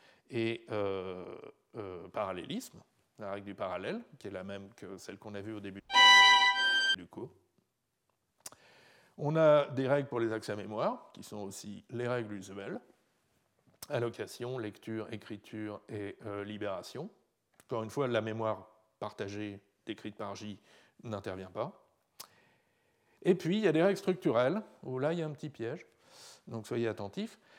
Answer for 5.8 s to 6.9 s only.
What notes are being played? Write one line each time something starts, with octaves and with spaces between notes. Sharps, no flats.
G5 B5
G6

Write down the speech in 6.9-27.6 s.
du cours. On a des règles pour les accès à mémoire, qui sont aussi les règles usuelles, allocation, lecture, écriture et euh, libération. Encore une fois, la mémoire partagée décrite par J n'intervient pas. Et puis, il y a des règles structurelles, où là, il y a un petit piège, donc soyez attentifs.